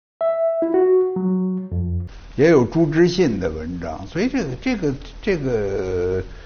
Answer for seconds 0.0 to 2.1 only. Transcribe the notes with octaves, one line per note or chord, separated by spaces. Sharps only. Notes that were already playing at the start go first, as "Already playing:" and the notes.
E5
E4
F#4
F#3
F2